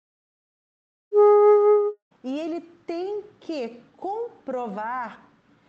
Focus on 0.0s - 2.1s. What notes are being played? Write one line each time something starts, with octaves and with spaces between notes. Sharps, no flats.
G#4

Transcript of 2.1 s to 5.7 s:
E ele tem que comprovar